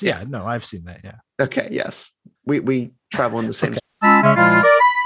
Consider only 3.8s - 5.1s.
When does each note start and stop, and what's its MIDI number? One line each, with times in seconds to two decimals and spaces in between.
4.03 4.21 56
4.03 4.21 61
4.03 4.21 65
4.03 4.21 81
4.03 4.21 83
4.03 4.21 88
4.23 4.32 49
4.23 4.32 56
4.23 4.32 61
4.23 4.32 76
4.37 4.60 46
4.37 4.60 53
4.37 4.60 56
4.37 4.60 64
4.37 4.60 65
4.64 4.79 70
4.64 4.79 74
4.80 5.02 83